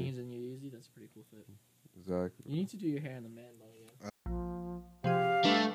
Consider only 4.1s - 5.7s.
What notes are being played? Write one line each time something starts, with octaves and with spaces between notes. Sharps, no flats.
A#1 F3
C3 F3 G4 G#4 F5
G3 A3 D4 B4